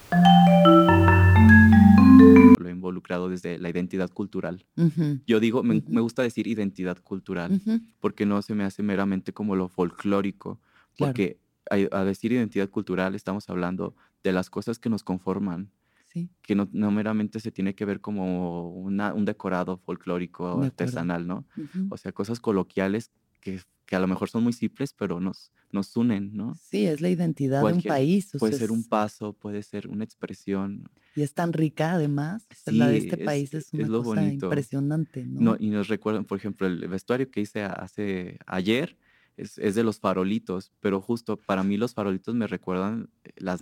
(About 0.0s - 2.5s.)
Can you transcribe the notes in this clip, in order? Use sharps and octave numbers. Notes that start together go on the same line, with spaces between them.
F3
G5
D5
E4
F#2
F#2
A3
G#6
G3
C4
A4
B3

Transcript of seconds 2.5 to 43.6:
lo he involucrado desde la identidad cultural. Yo digo, me, me gusta decir identidad cultural porque no se me hace meramente como lo folclórico, Claro. porque a, a decir identidad cultural estamos hablando de las cosas que nos conforman, Sí, que no, no meramente se tiene que ver como una- un decorado folclórico De artesanal, ¿no? O sea, cosas coloquiales que, que a lo mejor son muy simples, pero nos, nos unen, ¿no? Sí, es la identidad de un país. o Puede ser un paso, puede ser una expresión. Y es tan rica, además. la de Sí, este es- país es es una lo cosa bonito. impresionante, ¿no? No, y nos recuerdan, por ejemplo, el vestuario que hice hace ayer es, es de los farolitos, pero justo para mí los farolitos me recuerdan eh, las